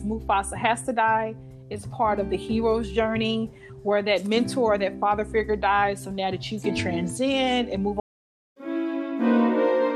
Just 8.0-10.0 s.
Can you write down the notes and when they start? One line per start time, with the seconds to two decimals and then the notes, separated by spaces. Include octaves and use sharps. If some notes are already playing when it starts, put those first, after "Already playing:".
8.62 C#4 E4
9.18 A#3 D4 D#4 F#4 B4 C5
9.50 D4 A#4 C5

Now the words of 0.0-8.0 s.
Mufasa has to die. It's part of the hero's journey where that mentor, that father figure dies, so now that you can transcend and move